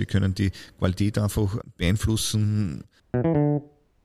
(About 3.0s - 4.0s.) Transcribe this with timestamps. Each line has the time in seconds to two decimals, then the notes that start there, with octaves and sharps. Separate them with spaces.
3.14 B2
3.24 E3
3.35 D3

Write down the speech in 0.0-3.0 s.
Wir können die Qualität einfach beeinflussen